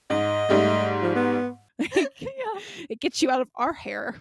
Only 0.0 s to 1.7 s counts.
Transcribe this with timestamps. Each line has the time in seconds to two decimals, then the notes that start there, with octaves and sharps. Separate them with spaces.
0.10 G#2 D#5
0.49 G#2 G3 A3
1.01 F3
1.15 B3